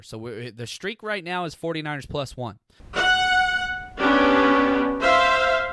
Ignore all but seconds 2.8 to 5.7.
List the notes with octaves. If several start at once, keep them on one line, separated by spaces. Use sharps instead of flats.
F#5
B3 C#4 D4 G4
C5 E5 F5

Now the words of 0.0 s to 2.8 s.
So the streak right now is 49ers plus one.